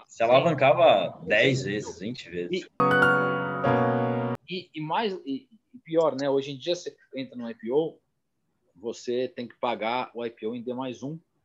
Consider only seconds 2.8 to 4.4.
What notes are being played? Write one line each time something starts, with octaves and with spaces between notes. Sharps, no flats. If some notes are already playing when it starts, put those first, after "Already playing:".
Already playing: C#3 F#3 B3 C#6 D#6
F#6
F6
B2 A#3 C#4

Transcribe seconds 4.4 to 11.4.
E, e, e mais, e, pior, né? Hoje em dia você entra no IPO, você tem que pagar o IPO em D mais um,